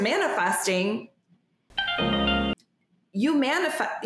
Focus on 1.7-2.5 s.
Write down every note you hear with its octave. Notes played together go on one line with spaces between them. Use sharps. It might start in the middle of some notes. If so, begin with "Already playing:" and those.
G5
F5
C#2 C#3 F3 A#3 C#4 D#5
D#5
F5